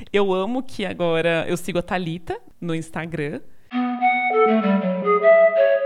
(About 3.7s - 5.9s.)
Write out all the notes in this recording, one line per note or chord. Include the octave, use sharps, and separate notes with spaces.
B3
F#5
A4
A3
G3
F#3
G#4
E5
C#5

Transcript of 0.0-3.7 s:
Eu amo que agora eu sigo a Thalita no Instagram